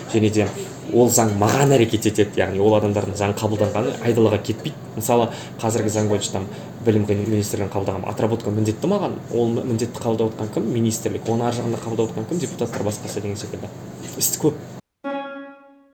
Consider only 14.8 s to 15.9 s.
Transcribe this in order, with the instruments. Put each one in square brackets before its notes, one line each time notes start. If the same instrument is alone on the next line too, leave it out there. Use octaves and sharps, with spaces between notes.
[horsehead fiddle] C#4